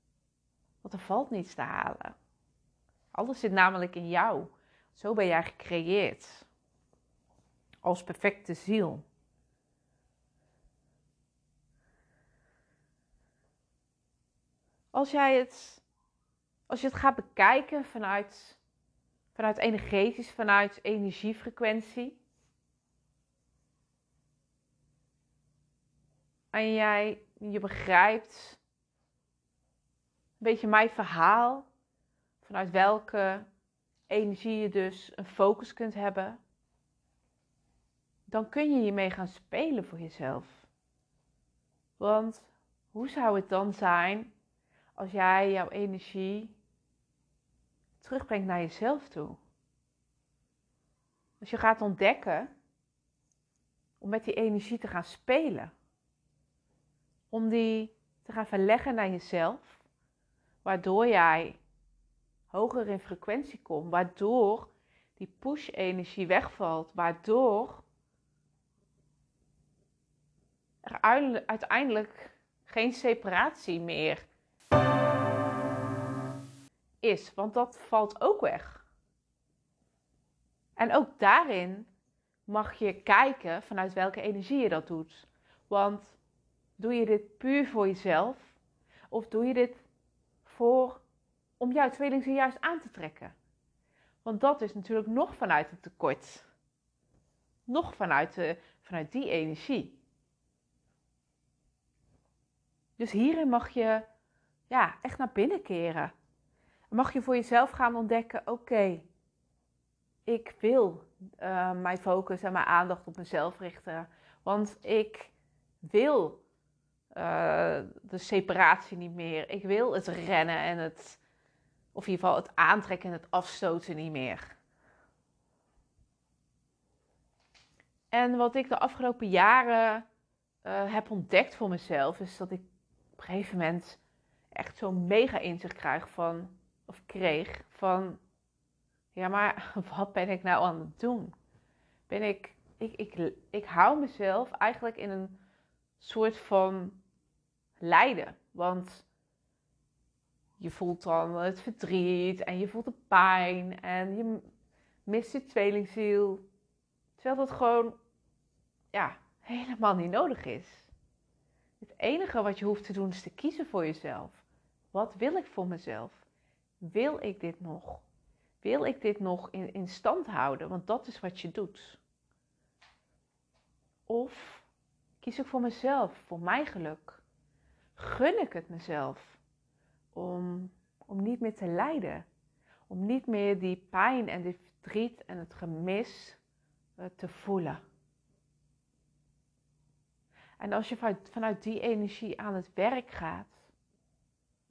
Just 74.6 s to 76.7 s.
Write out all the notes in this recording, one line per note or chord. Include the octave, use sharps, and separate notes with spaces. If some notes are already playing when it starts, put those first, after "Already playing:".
A1 C3 C5 D5 F#5 A5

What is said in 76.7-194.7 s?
is, want dat valt ook weg. En ook daarin mag je kijken vanuit welke energie je dat doet. Want doe je dit puur voor jezelf of doe je dit voor om jouw tweeling juist aan te trekken? Want dat is natuurlijk nog vanuit het tekort. Nog vanuit, vanuit die energie. Dus hierin mag je ja, echt naar binnen keren. Mag je voor jezelf gaan ontdekken: oké, ik wil uh, mijn focus en mijn aandacht op mezelf richten. Want ik wil uh, de separatie niet meer. Ik wil het rennen en het, of in ieder geval het aantrekken en het afstoten niet meer. En wat ik de afgelopen jaren uh, heb ontdekt voor mezelf, is dat ik op een gegeven moment echt zo'n mega inzicht krijg van, kreeg van, ja, maar wat ben ik nou aan het doen? Ben ik, ik, ik, ik hou mezelf eigenlijk in een soort van lijden. Want je voelt dan het verdriet en je voelt de pijn en je mist je tweelingziel. Terwijl dat gewoon, ja, helemaal niet nodig is. Het enige wat je hoeft te doen is te kiezen voor jezelf. Wat wil ik voor mezelf? Wil ik dit nog? Wil ik dit nog in, in stand houden? Want dat is wat je doet. Of kies ik voor mezelf, voor mijn geluk? Gun ik het mezelf om, om niet meer te lijden? Om niet meer die pijn en die verdriet en het gemis uh, te voelen? En als je vanuit, vanuit die energie aan het werk gaat,